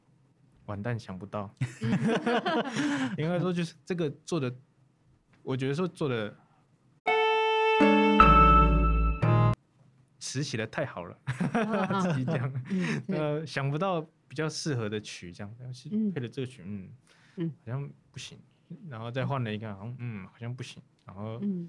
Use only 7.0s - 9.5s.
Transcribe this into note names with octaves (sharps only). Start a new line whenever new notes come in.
A4 F#5
G#3 D4 C#5
A1 D3 D#3 F#3 E6
A#2 D#3 F3 G#3